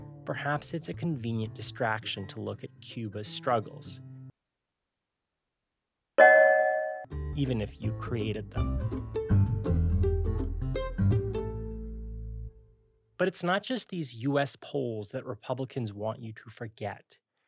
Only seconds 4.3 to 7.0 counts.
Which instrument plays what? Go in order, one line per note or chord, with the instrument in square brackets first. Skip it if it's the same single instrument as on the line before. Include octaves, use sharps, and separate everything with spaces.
[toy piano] C#5 D#5 F#5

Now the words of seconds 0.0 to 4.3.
perhaps it's a convenient distraction to look at Cuba's struggles,